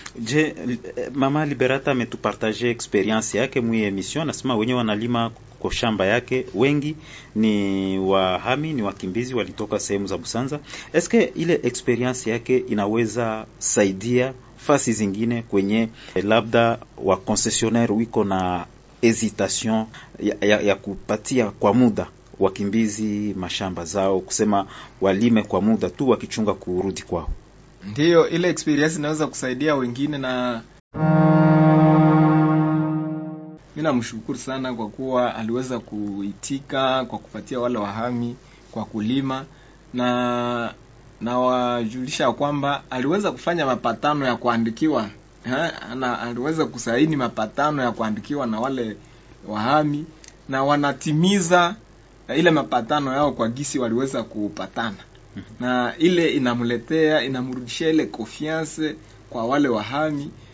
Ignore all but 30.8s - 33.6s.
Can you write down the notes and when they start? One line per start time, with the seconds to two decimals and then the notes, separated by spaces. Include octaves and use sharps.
30.96 D#3 F3